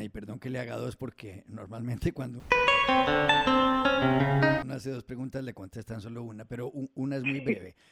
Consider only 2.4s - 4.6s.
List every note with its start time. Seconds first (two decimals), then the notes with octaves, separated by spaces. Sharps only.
2.52 B4
2.68 C#5
2.89 C4
3.07 D3
3.29 A5
3.47 C4
3.85 C#4
4.02 C3
4.20 C#3
4.43 D#4